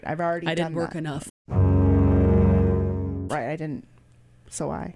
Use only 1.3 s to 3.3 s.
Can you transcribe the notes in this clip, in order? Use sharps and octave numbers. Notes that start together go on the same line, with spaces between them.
C#2 F#2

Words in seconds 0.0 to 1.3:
I've already I didn't work that. enough.